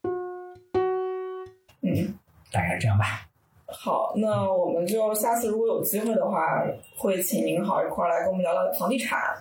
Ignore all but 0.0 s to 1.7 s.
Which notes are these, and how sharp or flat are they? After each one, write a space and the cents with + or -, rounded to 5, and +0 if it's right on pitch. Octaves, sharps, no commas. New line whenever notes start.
F#4 -45
F#4 +15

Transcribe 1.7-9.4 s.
嗯，大概是这样吧。好，那我们就下次如果有机会的话，会请您好一块儿来跟我们聊聊房地产，